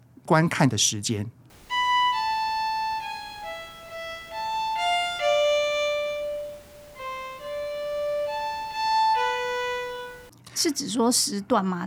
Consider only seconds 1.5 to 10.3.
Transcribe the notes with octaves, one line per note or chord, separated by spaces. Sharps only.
B5
A5
G#5
E5
E5
A5
F5
D5
C5
D5
A5
A5
B4